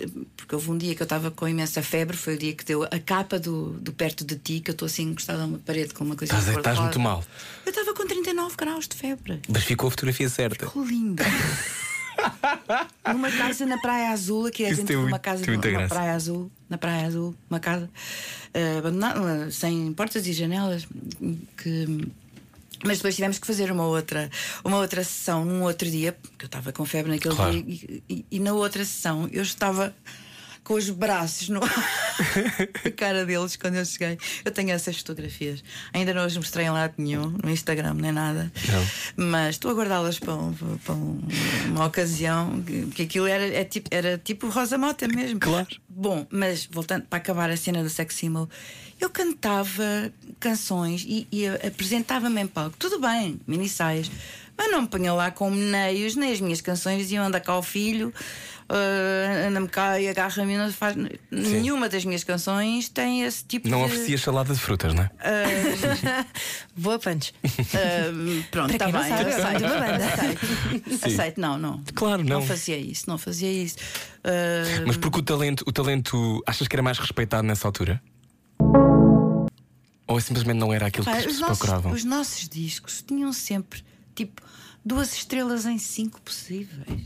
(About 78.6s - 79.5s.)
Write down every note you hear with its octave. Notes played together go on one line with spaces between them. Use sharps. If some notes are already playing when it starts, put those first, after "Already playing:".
Already playing: C#2 C#3 E3 A3
C#4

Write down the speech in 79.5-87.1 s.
Ou simplesmente não era aquilo que as os, pessoas nossos, procuravam? os nossos discos tinham sempre tipo duas estrelas em cinco possíveis.